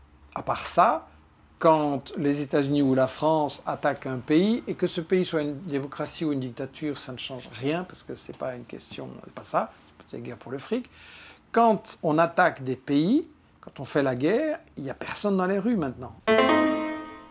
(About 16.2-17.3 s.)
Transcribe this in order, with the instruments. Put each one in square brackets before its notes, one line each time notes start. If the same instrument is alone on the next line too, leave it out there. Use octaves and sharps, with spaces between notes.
[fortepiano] A3
C4
D#4